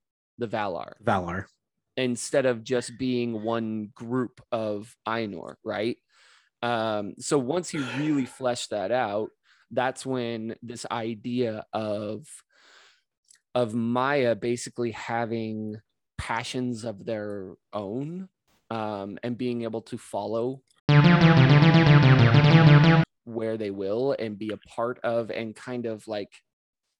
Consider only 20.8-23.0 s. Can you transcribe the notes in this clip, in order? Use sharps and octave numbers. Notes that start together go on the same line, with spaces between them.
D3
F3
E3
C3
D3
E3
E3
D3
C3
A#2
D3
D3
E3
D3
E3